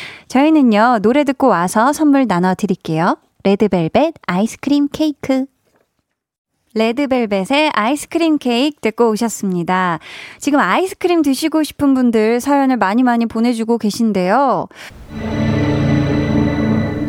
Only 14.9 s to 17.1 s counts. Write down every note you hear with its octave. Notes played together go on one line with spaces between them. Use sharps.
E2 G#2 C#3 A3 D4 B6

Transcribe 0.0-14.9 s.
저희는요, 노래 듣고 와서 선물 나눠드릴게요. 레드벨벳 아이스크림 케이크. 레드벨벳의 아이스크림 케이크 듣고 오셨습니다. 지금 아이스크림 드시고 싶은 분들 사연을 많이 많이 보내주고 계신데요.